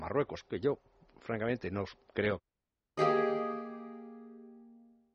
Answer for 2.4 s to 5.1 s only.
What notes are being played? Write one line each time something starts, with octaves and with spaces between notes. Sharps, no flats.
A#3 G4 G#4 D#5